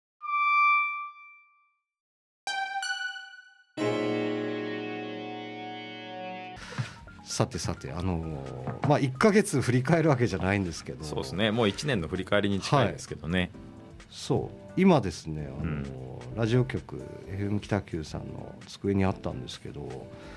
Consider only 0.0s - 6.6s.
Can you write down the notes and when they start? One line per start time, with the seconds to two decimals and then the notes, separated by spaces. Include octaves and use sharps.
0.23 D6
2.47 G5
2.82 F#6
3.78 A#2 C4 D#4 F#4 G#4 C#5 E5